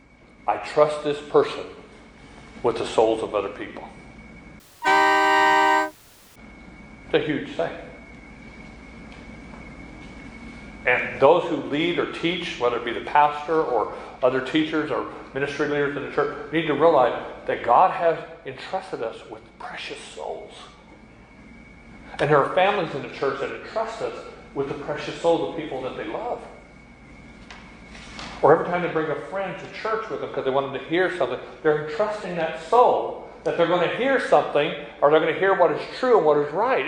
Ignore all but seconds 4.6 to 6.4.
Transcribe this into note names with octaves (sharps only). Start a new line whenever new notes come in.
D#4 G4 A#5 B5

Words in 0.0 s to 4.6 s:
I trust this person with the souls of other people.